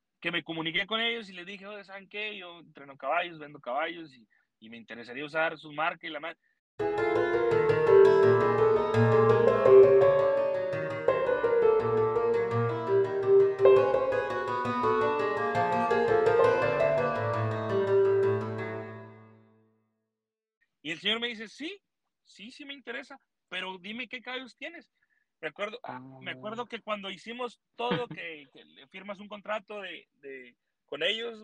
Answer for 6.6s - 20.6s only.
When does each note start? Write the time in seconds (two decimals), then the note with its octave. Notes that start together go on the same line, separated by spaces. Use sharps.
6.80 E3 G#4
6.98 F4 A4
7.15 F4 B4
7.33 F#3 A#4
7.51 D#3 A4
7.69 D#3 A#4
7.86 G3 A4
8.05 E4
8.23 A#2
8.40 D#3 G#4
8.58 B3 A4
8.76 D#4 A4
8.94 A#2 A4
9.12 G#3 A4
9.29 G#3 A#4
9.47 A3 C5
9.65 C3 C5
9.83 C3 C#5
10.01 D3 C#5
10.19 D3
10.37 D#4
10.54 F#3
10.73 D#3
10.90 D#3
11.08 F#3 C5
11.26 D4 B4
11.43 F#3 A#4
11.62 A#3 A4
11.80 A#2 A4
11.97 A#2 A4
12.15 A#3 A#4
12.34 F#3
12.51 A#2
12.69 E4
12.87 G3
13.04 D#3
13.23 C3
13.40 D#3
13.59 C3
13.65 C5
13.76 C#4 B4
13.94 C#4 C5
14.12 G#4 B4
14.30 F#4
14.48 B3
14.65 B3
14.83 F#4 A4
15.01 D4
15.19 G#3
15.37 A#3
15.55 F3
15.72 A#3
15.90 G#3 A#4
16.08 F3 A4
16.26 F3 A#4
16.39 C5
16.44 C4 B4
16.62 D3 D5
16.80 C4 E5
16.98 A#3 B4
17.16 A2
17.33 A2
17.51 D#4
17.69 G3
17.87 G3
18.05 A2
18.23 A2
18.41 A2
18.58 F#3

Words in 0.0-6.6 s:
que me comuniqué con ellos y les dije, oye, ¿saben qué? Yo entreno caballos, vendo caballos y y me interesaría usar su marca y la marca.